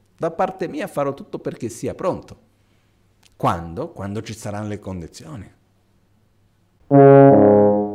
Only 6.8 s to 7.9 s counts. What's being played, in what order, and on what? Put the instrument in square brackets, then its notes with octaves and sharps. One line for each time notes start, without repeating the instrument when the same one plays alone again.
[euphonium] C#3
G#2